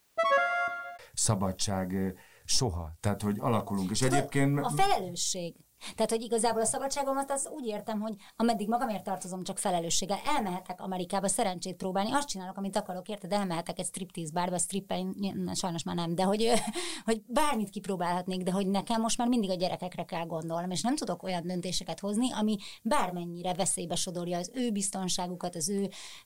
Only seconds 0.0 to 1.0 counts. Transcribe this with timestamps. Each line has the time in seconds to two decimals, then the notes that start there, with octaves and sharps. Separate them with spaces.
0.18 E5
0.25 C#6
0.31 C#5
0.37 F5